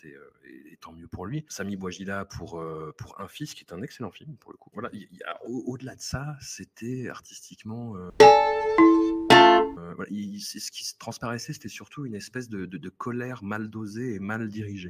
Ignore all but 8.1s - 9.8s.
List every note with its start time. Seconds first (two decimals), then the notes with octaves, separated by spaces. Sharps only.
8.20 A4 D5 G#5
8.78 E4
9.30 A3 C#4 F4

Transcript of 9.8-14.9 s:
voilà, ce qui se transparaissait, c'était surtout une espèce de, de, de, colère mal dosée et mal dirigée.